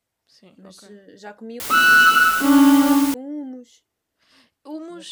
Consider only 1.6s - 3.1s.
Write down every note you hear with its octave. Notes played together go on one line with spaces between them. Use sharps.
E6 F#6
C#4 D4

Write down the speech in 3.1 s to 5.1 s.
um humus. Humus,